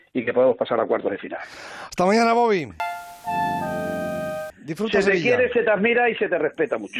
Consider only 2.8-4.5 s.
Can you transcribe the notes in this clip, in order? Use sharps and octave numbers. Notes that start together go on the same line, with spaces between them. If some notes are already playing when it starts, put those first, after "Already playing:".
Already playing: F5 A5
G1 F2 D3 A3 F5 A5
D#5 G5